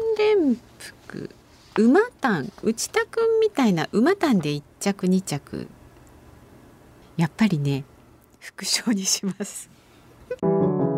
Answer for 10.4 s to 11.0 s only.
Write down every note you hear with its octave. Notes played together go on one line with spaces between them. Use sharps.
E3 G3
D3 F#3
C#3 E3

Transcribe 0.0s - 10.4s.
連服 馬単内田君みたいな馬単で1着2着。やっぱりね副賞にします。